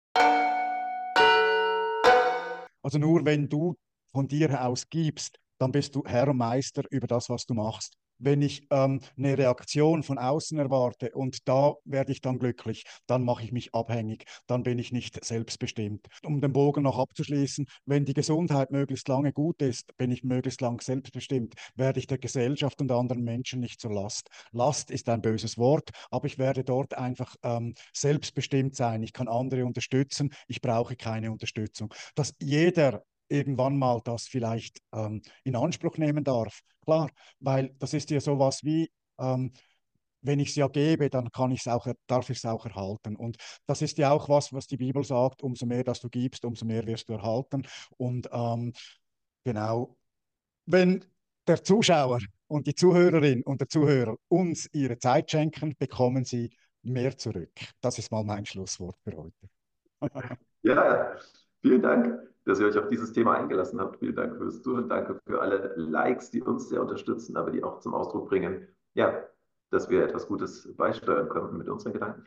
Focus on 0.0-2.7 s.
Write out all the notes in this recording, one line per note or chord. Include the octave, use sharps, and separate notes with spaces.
A#3 D4 F#5
F#3 A4 A#5 F#6
F3 B4 F#5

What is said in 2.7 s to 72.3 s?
Also nur wenn du von dir aus gibst, dann bist du Herr und Meister über das, was du machst wenn ich ähm, eine Reaktion von außen erwarte und da werde ich dann glücklich, dann mache ich mich abhängig, dann bin ich nicht selbstbestimmt. Um den Bogen noch abzuschließen, wenn die Gesundheit möglichst lange gut ist, bin ich möglichst lang selbstbestimmt, werde ich der Gesellschaft und anderen Menschen nicht zur Last. Last ist ein böses Wort, aber ich werde dort einfach ähm, selbstbestimmt sein. Ich kann andere unterstützen, ich brauche keine Unterstützung. Dass jeder irgendwann mal das vielleicht ähm, in Anspruch nehmen darf. Klar, weil das ist ja sowas wie, ähm, wenn ich es ja gebe, dann kann ich es auch, darf ich es auch erhalten. Und das ist ja auch was, was die Bibel sagt, umso mehr, dass du gibst, umso mehr wirst du erhalten. Und ähm, genau, wenn der Zuschauer und die Zuhörerin und der Zuhörer uns ihre Zeit schenken, bekommen sie mehr zurück. Das ist mal mein Schlusswort für heute. ja, vielen Dank dass ihr euch auf dieses Thema eingelassen habt. Vielen Dank fürs Zuhören. Danke für alle Likes, die uns sehr unterstützen, aber die auch zum Ausdruck bringen, ja, dass wir etwas Gutes beisteuern können mit unseren Gedanken.